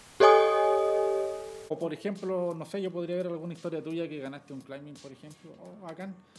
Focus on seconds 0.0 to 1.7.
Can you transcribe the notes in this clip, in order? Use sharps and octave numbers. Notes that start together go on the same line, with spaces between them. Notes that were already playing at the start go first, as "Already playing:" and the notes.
G4 A4 C#5 D#5 G#5 D#6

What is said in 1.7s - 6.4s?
o, por ejemplo, no sé, yo podría ver alguna historia tuya que ganaste un climbing, por ejemplo, oh, bacán,